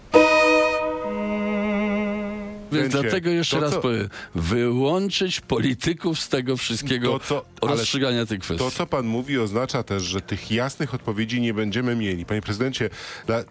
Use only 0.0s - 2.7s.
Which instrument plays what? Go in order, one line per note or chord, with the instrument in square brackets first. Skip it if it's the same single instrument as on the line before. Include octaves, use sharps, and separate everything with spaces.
[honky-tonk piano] D#4 B4 [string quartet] D#5
[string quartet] G#3